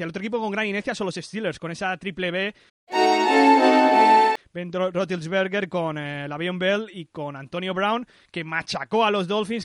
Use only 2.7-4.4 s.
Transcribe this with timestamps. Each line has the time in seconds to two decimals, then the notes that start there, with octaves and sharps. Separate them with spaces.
2.93 A3 D#4 F#4 A#5
3.26 C#4 F4 A4 A5
3.58 C4 D#4 F#4 A4 A5
3.91 A3 D#4 A4 A5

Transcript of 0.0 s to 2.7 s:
El otro equipo con gran inercia son los Steelers, con esa triple B,